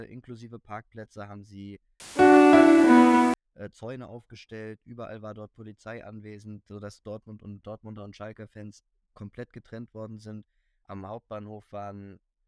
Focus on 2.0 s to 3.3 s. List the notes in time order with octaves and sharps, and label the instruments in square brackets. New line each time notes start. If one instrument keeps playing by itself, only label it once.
[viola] D4 [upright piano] F#4
[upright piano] E4
[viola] B3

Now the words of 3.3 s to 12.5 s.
äh, Zäune aufgestellt, überall war dort Polizei anwesend, sodass Dortmund und Dortmunder und Schalker Fans komplett getrennt worden sind. Am Hauptbahnhof waren,